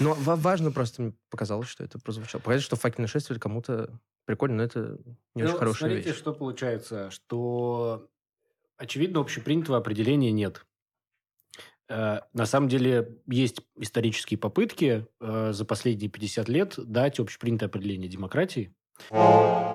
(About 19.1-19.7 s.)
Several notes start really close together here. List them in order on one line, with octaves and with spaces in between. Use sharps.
A2 F3 G#3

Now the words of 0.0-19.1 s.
Но ва- важно просто, мне показалось, что это прозвучало. Показать, что факельное шествие кому-то прикольно, но это не Ну, очень хорошая смотрите, вещь. что получается, что очевидно общепринятого определения нет. Э, На самом деле есть исторические попытки за последние 50 лет дать общепринятое определение демократии.